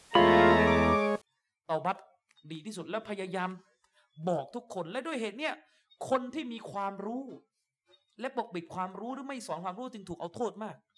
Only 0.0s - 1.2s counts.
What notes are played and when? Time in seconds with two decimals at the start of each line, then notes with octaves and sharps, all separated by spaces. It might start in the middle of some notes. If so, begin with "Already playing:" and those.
0.15 E2 G#3 A3 F4 C#5 A#5 B5
0.67 D6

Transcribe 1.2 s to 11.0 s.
เตาบัตดีที่สุดแล้วพยายามบอกทุกคนและด้วยเหตุเนี้ยคนที่มีความรู้และปกปิดความรู้หรือไม่สอนความรู้จึงถูกเอาโทษมาก